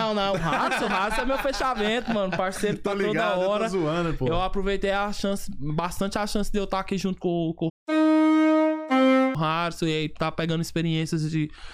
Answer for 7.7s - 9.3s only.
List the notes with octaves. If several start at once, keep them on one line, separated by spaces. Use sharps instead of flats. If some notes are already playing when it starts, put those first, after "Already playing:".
D#4
C4